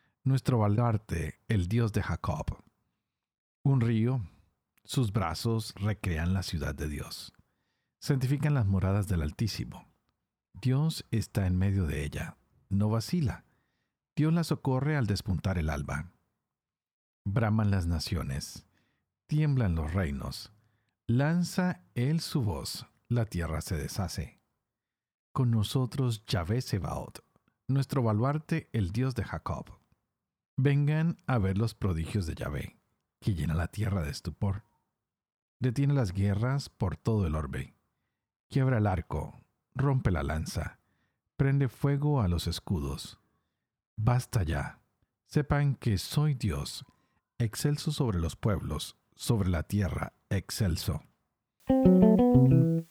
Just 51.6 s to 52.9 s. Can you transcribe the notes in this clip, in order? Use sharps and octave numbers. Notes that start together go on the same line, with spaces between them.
C4
F#3
A3
B3
C3
E3